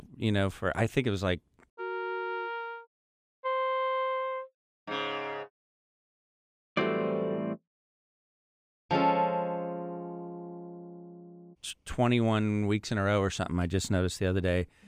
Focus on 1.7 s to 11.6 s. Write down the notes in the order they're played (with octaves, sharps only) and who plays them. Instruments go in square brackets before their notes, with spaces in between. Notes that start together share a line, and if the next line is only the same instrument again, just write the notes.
[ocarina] F#4 [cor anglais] A#4
[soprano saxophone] C5
[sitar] G#2 C#3
[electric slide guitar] A2 E3 G3 [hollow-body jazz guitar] F#3 A3 [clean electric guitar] C4 C5 D5
[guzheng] F3 G#3 C#4 A4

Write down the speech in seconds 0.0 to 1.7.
you know for I think it was like